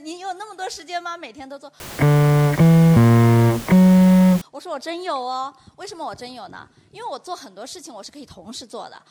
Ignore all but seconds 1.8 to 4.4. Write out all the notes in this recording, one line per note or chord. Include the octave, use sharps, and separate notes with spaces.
D3
E3
A#2
F#3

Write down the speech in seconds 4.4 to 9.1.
我说我真有哦，为什么我真有呢？因为我做很多事情我是可以同时做的。